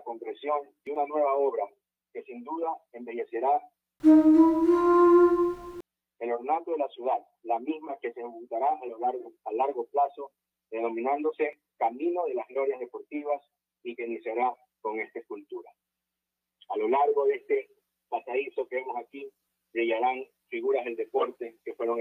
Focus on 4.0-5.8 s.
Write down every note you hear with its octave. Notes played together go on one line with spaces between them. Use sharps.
D#4
E4
F4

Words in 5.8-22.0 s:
el ornato de la ciudad, la misma que se ejecutará a, lo largo, a largo plazo, denominándose Camino de las Glorias Deportivas y que iniciará con esta escultura. A lo largo de este pasadizo que vemos aquí, brillarán figuras del deporte que fueron